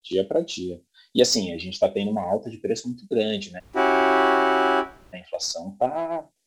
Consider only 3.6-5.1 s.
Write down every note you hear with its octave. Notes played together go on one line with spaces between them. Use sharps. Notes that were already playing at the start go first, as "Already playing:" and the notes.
C#4 E4 F#4 G4